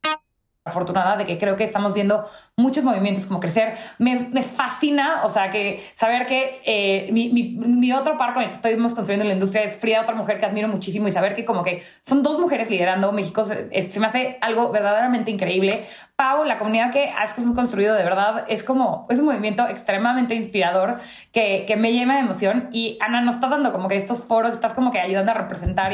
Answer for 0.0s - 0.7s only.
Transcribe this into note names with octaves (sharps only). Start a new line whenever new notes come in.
D#4